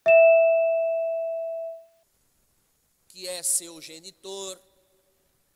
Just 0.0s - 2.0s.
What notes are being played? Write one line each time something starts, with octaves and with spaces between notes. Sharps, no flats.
E5 E7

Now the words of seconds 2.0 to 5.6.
que é seu genitor,